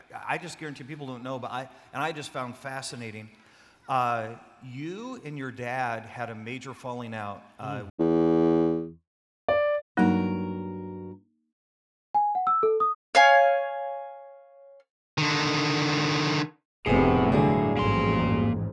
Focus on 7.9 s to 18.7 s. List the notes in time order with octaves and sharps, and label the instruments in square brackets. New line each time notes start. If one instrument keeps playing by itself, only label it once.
[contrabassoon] E2
[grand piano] D5
[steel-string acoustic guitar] G2 F#3 A#4 [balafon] A#3 D#4
[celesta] G#5
F#5
E6
A4
D#6
[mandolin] C#5 F5 G#5
[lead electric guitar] D3 D#3
[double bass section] F1 C3 [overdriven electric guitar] A2 [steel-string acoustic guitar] B3 G#4
[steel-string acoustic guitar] G2 F#3 G#4 [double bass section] D3
[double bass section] A1 F2 G#2 [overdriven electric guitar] A#3 C6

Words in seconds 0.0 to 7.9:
I, I just guarantee people don't know, but I, and I just found fascinating. Uh, you and your dad had a major falling out uh, Hmm.